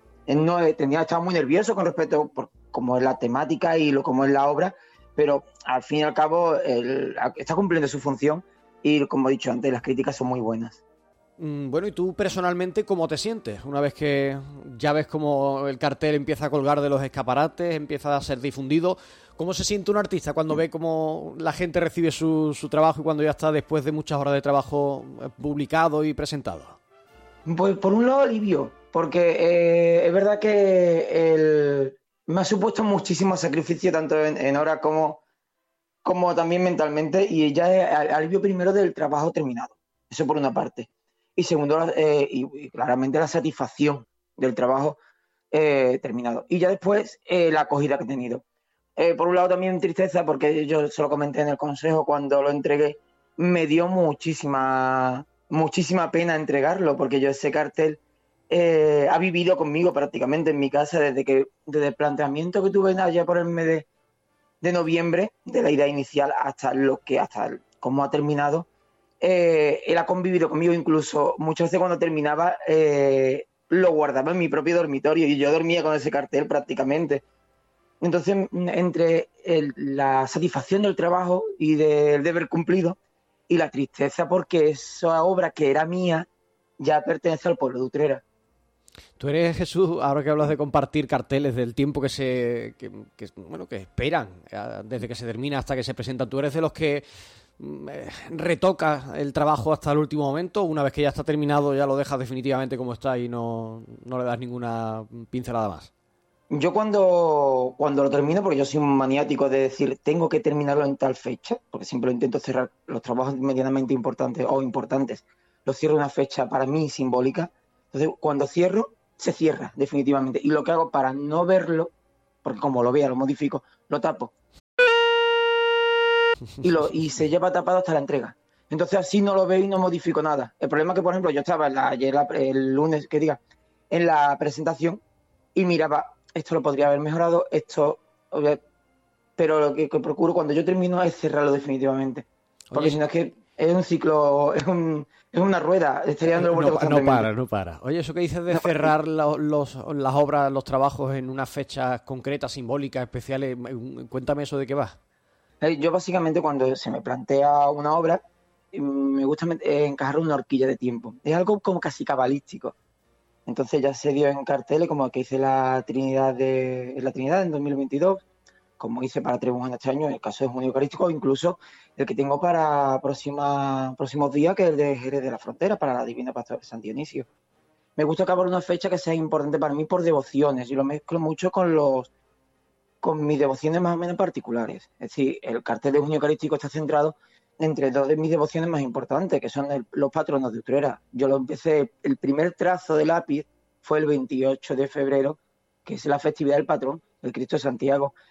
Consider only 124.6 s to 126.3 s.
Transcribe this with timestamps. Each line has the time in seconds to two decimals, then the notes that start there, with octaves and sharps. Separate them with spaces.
124.79 B4
124.87 A#4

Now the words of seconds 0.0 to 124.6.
eh, no, tenía, estaba muy nervioso con respecto a cómo es la temática y lo como es la obra, pero al fin y al cabo está cumpliendo su función y como he dicho antes, las críticas son muy buenas. Mm, bueno, ¿y tú personalmente cómo te sientes? Una vez que ya ves cómo el cartel empieza a colgar de los escaparates, empieza a ser difundido, ¿cómo se siente un artista cuando ve cómo la gente recibe su, trabajo y cuando ya está después de muchas horas de trabajo eh, publicado y presentado? Pues por un lado alivio, porque eh, es verdad que me ha supuesto muchísimo sacrificio tanto en, en horas como, como también mentalmente y ya alivio primero del trabajo terminado. Eso por una parte y segundo, eh, y, claramente la satisfacción del trabajo eh, terminado. Y ya después, eh, la acogida que he tenido. por un lado también tristeza, porque yo se lo comenté en el consejo cuando lo entregué, me dio muchísima, muchísima pena entregarlo, porque yo ese cartel ha vivido conmigo prácticamente en mi casa desde que desde el planteamiento que tuve allá por el mes de, de noviembre, de la idea inicial, hasta lo que, hasta cómo ha terminado eh, él ha convivido conmigo incluso muchas veces cuando terminaba eh, lo guardaba en mi propio dormitorio y yo dormía con ese cartel prácticamente. Entonces, entre la satisfacción del trabajo y del deber cumplido y la tristeza porque esa obra que era mía ya pertenece al pueblo de Utrera. Tú eres Jesús, ahora que hablas de compartir carteles del tiempo que se bueno que esperan eh, desde que se termina hasta que se presenta. Tú eres de los que Mm, retoca el trabajo hasta el último momento, una vez que ya está terminado ya lo dejas definitivamente como está y no, le das ninguna pincelada más. Yo cuando, cuando lo termino, porque yo soy un maniático de decir tengo que terminarlo en tal fecha, porque siempre intento cerrar los trabajos medianamente importantes o importantes, lo cierro en una fecha para mí simbólica. Entonces, cuando cierro, se cierra definitivamente. Y lo que hago para no verlo, porque como lo vea, lo modifico, lo tapo.